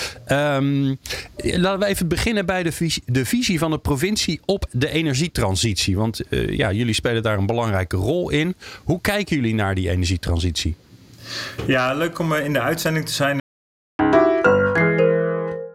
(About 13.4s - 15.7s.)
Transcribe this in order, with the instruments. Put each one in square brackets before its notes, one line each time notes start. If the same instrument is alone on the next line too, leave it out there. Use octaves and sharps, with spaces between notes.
[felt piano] C#2 [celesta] D#4
[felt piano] E4 F#4 G4
[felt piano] G1 F6 [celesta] B4
[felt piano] E3 G#3 [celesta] G#6 C7
[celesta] A#4 C5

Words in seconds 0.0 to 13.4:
Um, laten we even beginnen bij de visie, de visie van de provincie op de energietransitie. Want ja, jullie spelen daar een belangrijke rol in. Hoe kijken jullie naar die energietransitie? Ja, leuk om in de uitzending te zijn.